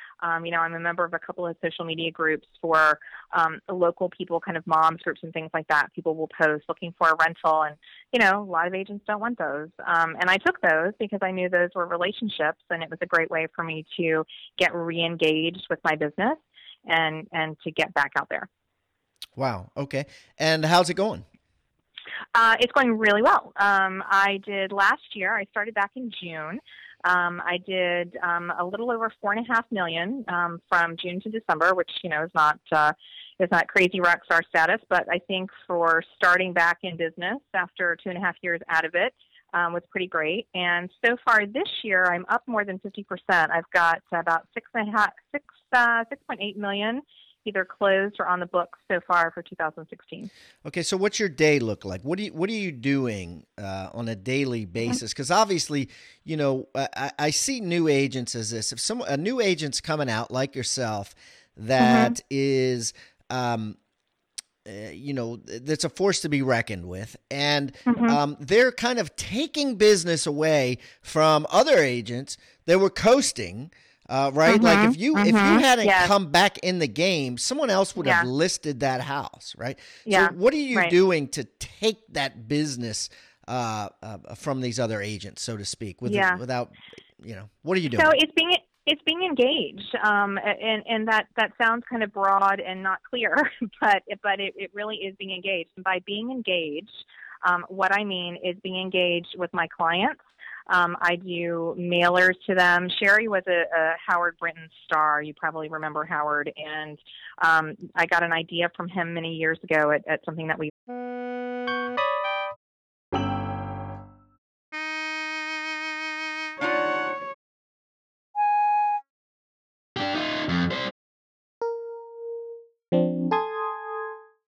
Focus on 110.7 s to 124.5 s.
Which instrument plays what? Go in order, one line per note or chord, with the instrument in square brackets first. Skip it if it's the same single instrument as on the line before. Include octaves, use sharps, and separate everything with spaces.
[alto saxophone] B3
[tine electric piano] C#6 G6
[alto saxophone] C#5 [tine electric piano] D5 B5 D#6
[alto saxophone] G5
[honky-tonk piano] G1 C#4 G5 E6 F#7
[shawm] D#4
[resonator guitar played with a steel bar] D4 D#4 F4 [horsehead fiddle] C#5 [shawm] F#5
[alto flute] G#5
[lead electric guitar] D4 G4
D#4 F4
F2
G3 C5
[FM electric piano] A#4
F3 C4 D4
A4 G#5 A5 C6 D#6 G#6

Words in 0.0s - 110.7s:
um, you know, I'm a member of a couple of social media groups for um, local people, kind of moms groups and things like that. People will post looking for a rental, and you know, a lot of agents don't want those. Um, and I took those because I knew those were relationships, and it was a great way for me to get re-engaged with my business and and to get back out there. Wow. Okay. And how's it going? Uh, it's going really well. Um, I did last year. I started back in June. Um, I did um, a little over four and a half million um, from June to December, which you know is not uh, is not crazy rock star status, but I think for starting back in business after two and a half years out of it um, was pretty great. And so far this year, I'm up more than fifty percent. I've got about six and a half six uh, six point eight million either closed or on the books so far for 2016. Okay, so what's your day look like? What do you what are you doing uh, on a daily basis? Because obviously, you know, I, I see new agents as this. If some a new agent's coming out like yourself, that is um, uh, you know, that's a force to be reckoned with. And mm-hmm. um, they're kind of taking business away from other agents that were coasting. Uh, right, mm-hmm. like if you mm-hmm. if you mm-hmm. hadn't yes. come back in the game, someone else would yeah. have listed that house, right? Yeah. So what are you right. doing to take that business uh, uh, from these other agents, so to speak, with yeah. without you know, what are you doing? So it's being it's being engaged, um, and and that that sounds kind of broad and not clear, but but it, it really is being engaged. And by being engaged, um, what I mean is being engaged with my clients. Um, I do mailers to them. Sherry was a, a Howard Brinton star. You probably remember Howard, and um, I got an idea from him many years ago at, at something that we